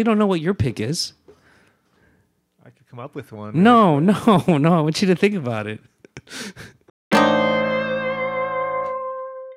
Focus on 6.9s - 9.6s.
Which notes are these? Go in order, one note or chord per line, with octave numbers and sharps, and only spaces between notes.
A1 D#3 D4 D#4 C5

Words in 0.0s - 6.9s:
don't know what your pick is. Come up with one. No, no, no. I want you to think about it.